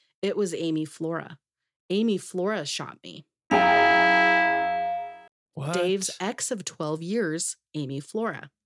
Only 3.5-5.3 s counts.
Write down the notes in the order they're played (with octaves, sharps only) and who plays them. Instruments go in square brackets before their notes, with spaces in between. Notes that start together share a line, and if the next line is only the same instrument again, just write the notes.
[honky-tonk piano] F#2 G#4 G5 [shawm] E4 [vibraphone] F5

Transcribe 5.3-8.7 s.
what? Dave's ex of 12 years, Amy Flora.